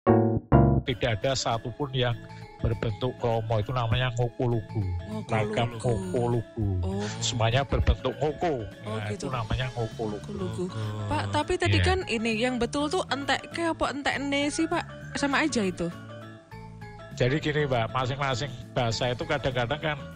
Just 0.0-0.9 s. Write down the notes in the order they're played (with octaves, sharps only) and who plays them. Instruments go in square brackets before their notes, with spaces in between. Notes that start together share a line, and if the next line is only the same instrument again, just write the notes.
[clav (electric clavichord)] A2 A#3 F#4 C#5
C#2 A#2 E4 F5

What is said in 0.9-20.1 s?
Tidak ada satupun yang berbentuk kromo. Itu namanya ngoko lugu. Ragam ngoko lugu. Oh, Semuanya berbentuk ngoko. Oh, Nah, gitu. itu namanya ngoko lugu. lugu. Logo. Pak, tapi tadi Iya. kan ini yang betul tuh entek kayak apa entek ne sih, Pak? Sama aja itu. Jadi gini Mbak, masing-masing bahasa itu kadang-kadang kan